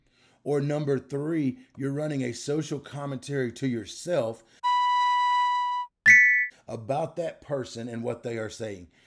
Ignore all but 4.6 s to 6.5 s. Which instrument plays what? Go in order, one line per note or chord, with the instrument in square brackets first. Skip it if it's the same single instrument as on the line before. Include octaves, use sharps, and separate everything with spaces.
[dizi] B5
[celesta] A6 B6 C#7